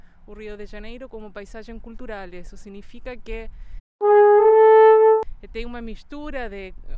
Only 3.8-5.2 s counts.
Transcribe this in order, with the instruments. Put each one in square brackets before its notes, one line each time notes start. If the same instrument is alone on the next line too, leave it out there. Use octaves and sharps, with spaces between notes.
[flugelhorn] G#4
A4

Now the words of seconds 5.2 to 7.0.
tem uma mistura de